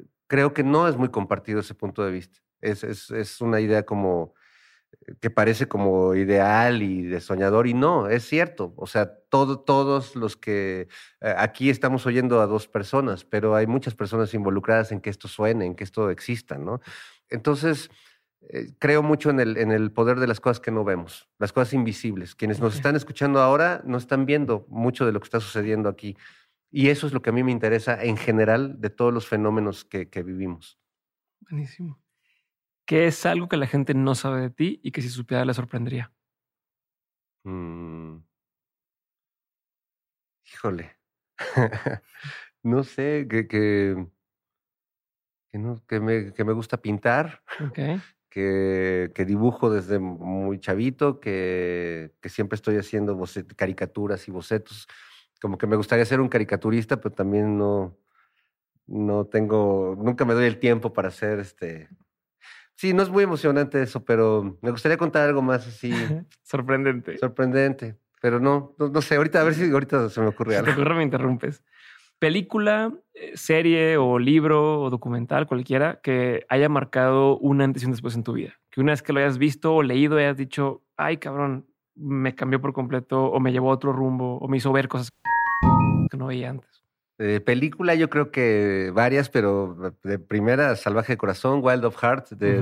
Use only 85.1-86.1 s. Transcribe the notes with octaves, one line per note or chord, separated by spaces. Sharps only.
A#5 G#6 A#6
C#6 A#6
E2 G#2 C3 A5 A#5 D#6
D#7